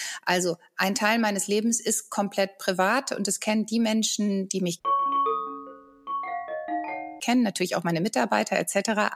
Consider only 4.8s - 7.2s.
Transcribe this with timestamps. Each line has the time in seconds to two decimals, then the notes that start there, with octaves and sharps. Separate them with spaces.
4.85 C#5 C#6
4.99 C#6
5.06 C#4
5.12 C#6
5.26 A4 D#6
5.47 C#4
5.67 C5
5.87 C5
6.07 C5 C#6
6.23 F#5
6.27 C5 F5
6.48 C#5 D#5
6.68 D#4 F5
6.84 A5
6.88 C#5 F#5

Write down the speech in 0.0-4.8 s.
Also ein Teil meines Lebens ist komplett privat und es kennen die Menschen, die mich